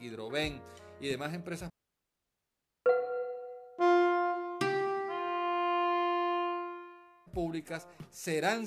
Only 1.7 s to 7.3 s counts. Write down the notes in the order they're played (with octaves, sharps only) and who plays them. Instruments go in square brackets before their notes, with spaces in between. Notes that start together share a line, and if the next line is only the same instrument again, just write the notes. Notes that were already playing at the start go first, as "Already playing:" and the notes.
[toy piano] B4 F#5
[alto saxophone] F4
[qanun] G4
[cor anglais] F4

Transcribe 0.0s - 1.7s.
Hidroven y demás empresas